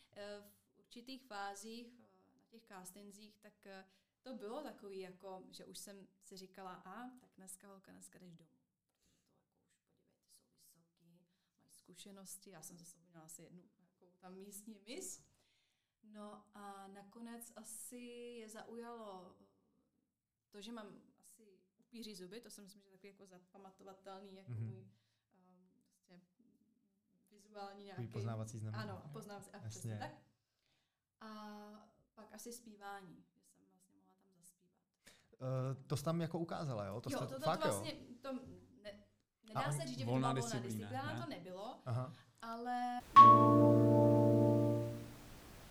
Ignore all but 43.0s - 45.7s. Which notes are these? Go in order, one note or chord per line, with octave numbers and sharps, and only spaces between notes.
A#2 A3 D4 C#6